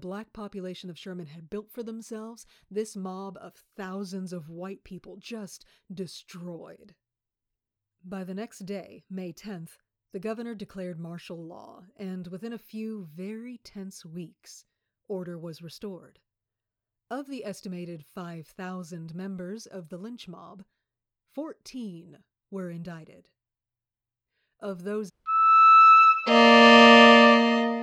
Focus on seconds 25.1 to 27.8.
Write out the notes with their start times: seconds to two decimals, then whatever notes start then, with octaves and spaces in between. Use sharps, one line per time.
25.28 E6
26.28 A#3 D5 D#5